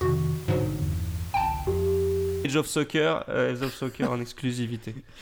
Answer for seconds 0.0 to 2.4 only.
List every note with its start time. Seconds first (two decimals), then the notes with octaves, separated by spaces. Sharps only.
0.01 F2 C3 D#3 F#4
0.48 A1 G#2 B2 D3 F#3 D4
0.79 G1 E2
1.34 G#1 C#2 G5 A5
1.67 F2 G4